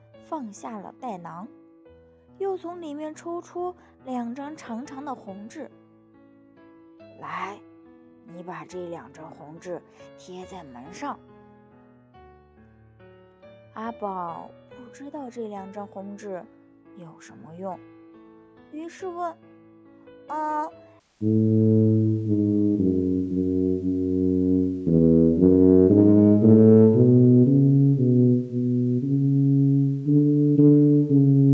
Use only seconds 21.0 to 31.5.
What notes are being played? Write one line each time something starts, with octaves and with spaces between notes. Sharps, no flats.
A2
G#2
F#2
F#2
F#2
E2
F#2
G#2
A2
B2
C#3
B2
B2
C#3
D3
D3
C#3